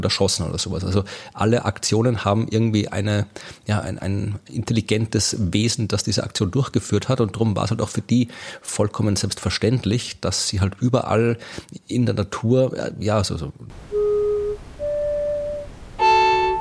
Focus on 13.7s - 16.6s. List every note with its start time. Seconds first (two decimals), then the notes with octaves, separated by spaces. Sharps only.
13.92 G#4
14.80 D5
16.00 F#4 A4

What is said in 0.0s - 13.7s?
erschossen oder sowas. Also alle Aktionen haben irgendwie eine, ja, ein, ein intelligentes Wesen, das diese Aktion durchgeführt hat. Und darum war es halt auch für die vollkommen selbstverständlich, dass sie halt überall in der Natur, äh, ja, so, so